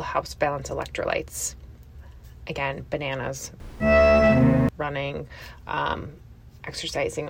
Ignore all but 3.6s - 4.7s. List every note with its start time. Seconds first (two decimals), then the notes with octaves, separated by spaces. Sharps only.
3.82 D2 E5
4.33 D#2 C3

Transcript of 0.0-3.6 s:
helps balance electrolytes. Again, bananas,